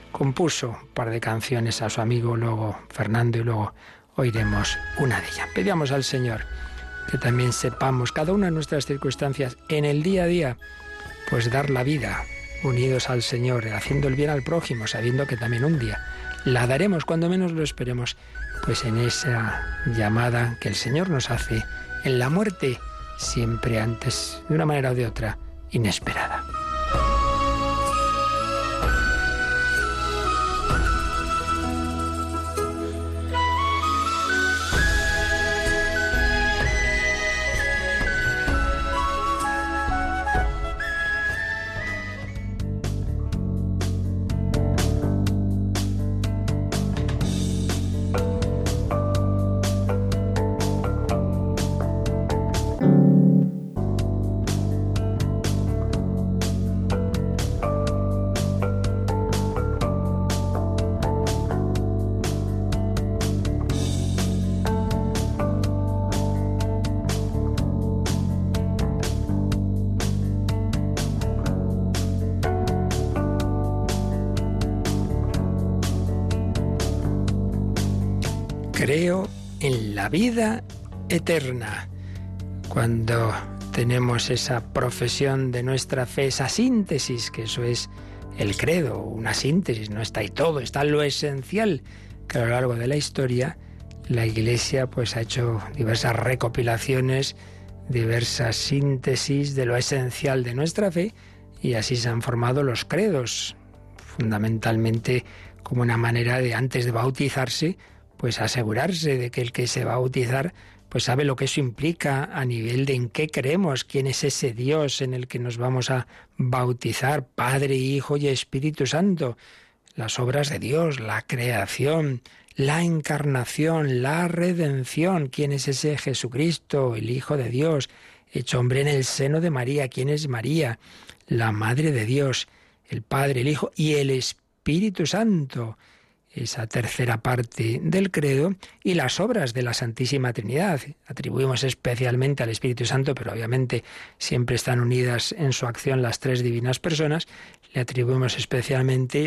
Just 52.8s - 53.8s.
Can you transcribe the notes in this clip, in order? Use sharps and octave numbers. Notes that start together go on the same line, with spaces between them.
D3 F#3 G3 C4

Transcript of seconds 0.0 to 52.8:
compuso un par de canciones a su amigo, luego Fernando y luego oiremos una de ellas. Pedíamos al Señor que también sepamos cada una de nuestras circunstancias en el día a día, pues dar la vida unidos al Señor, haciendo el bien al prójimo, sabiendo que también un día la daremos cuando menos lo esperemos, pues en esa llamada que el Señor nos hace en la muerte, siempre antes, de una manera o de otra, inesperada.